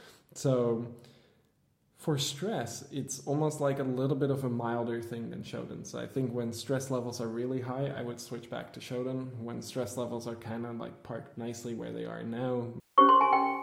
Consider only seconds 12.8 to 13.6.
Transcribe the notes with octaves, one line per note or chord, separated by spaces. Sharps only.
C#4 G4 C5 C#6
C6
G#5
G5